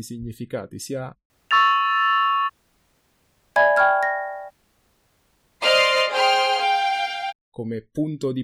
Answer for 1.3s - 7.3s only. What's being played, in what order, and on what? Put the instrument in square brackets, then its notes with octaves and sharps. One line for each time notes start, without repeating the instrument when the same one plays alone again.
[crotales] C#6 E6 A6 F7
[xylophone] D5 E5 G#5 B5 G#6
G5 B5 C#6 F6 G#6
A#6
[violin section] C5 D5 D#5 C6 F6 C7
G#4 C5 G5 C6 F6
F5 G5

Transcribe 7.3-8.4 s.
come punto di